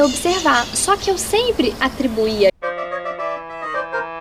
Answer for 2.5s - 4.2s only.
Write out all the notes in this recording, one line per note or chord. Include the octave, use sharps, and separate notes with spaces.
F3 C5 D5
D5 E5
C#5 D#5
D5 E5
E3 D5 E5
E5
D#3 D#5
E3 C5 D5
A#4 C5